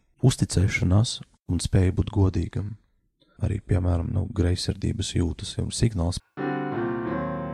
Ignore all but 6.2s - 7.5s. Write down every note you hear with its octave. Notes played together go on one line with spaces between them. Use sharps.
D3 G3 C4 F#4
C2 A#2 A3 C4
D#2 D#3 F#3 C4